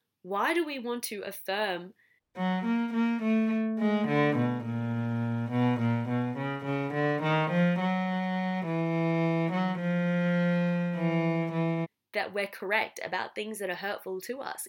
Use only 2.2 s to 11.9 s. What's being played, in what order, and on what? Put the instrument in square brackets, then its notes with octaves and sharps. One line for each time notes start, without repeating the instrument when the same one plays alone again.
[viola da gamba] F#3
A#3
A#3
A3
G#3
D3
B2
A#2
B2
A#2
B2
C#3
C#3
D3
D#3
F3
F#3
E3
F#3
F3
E3
E3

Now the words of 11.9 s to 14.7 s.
that we're correct about things that are hurtful to us?